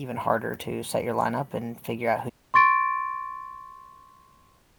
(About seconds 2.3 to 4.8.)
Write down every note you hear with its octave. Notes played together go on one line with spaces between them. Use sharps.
C6 C#6 A6 D7